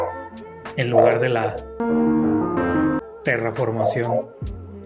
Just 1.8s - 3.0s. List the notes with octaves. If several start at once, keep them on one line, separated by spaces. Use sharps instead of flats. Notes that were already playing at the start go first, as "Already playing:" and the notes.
Already playing: A#3
D#2
D#3
G#2
F3
F2 C4
D#3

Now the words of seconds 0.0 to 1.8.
En lugar de la